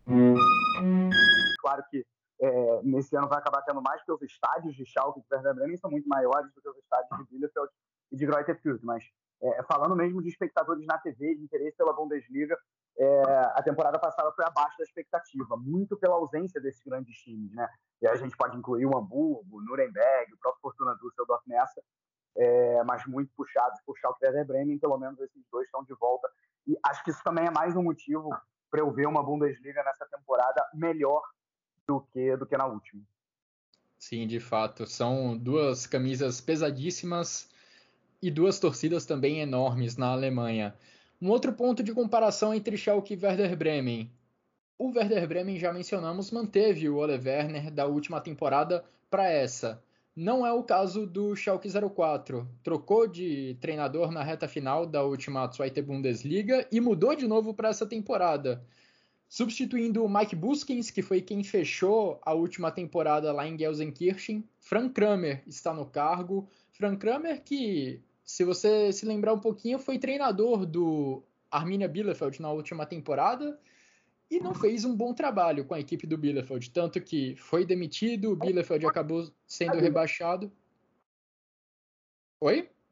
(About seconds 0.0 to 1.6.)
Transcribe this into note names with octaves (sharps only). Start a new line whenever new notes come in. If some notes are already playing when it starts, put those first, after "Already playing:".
B2
D#6
F#3
G#6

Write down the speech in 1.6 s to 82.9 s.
Claro que é, nesse ano vai acabar tendo mais, porque os estádios de Schalke e de Werder Bremen são muito maiores do que os estádios de Bielefeld e de Greuther Fürth, mas é, falando mesmo de espectadores na TV, de interesse pela Bundesliga, é, a temporada passada foi abaixo da expectativa, muito pela ausência desses grandes times, né? E a gente pode incluir o Hamburgo, o Nuremberg, o próprio Fortuna Düsseldorf nessa, é, mas muito puxados por Schalke Werder Bremen, pelo menos esses dois estão de volta. E acho que isso também é mais um motivo para eu ver uma Bundesliga nessa temporada melhor do que, do que na última. Sim, de fato. São duas camisas pesadíssimas e duas torcidas também enormes na Alemanha. Um outro ponto de comparação entre Schalke e Werder Bremen. O Werder Bremen, já mencionamos, manteve o Ole Werner da última temporada para essa. Não é o caso do Schalke 04. Trocou de treinador na reta final da última Zweite Bundesliga e mudou de novo para essa temporada. Substituindo o Mike Buskins, que foi quem fechou a última temporada lá em Gelsenkirchen, Frank Kramer está no cargo. Frank Kramer que se você se lembrar um pouquinho, foi treinador do Arminia Bielefeld na última temporada e não fez um bom trabalho com a equipe do Bielefeld, tanto que foi demitido, o Bielefeld acabou sendo rebaixado. Oi?